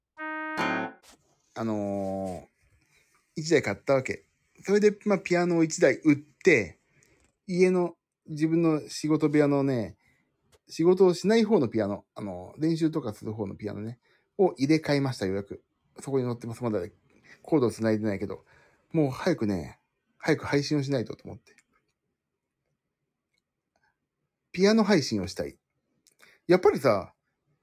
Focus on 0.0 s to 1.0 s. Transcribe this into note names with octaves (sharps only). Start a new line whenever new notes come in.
D#4
A2 F#3 C4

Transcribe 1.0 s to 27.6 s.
あのー、1台買ったわけ。それで、まあ、ピアノを1台売って、家の自分の仕事部屋のね、仕事をしない方のピアノ、あの、練習とかする方のピアノね、を入れ替えました、ようやく。そこに載ってます。まだコードを繋いでないけど、もう早くね、早く配信をしないとと思って。ピアノ配信をしたい。やっぱりさ、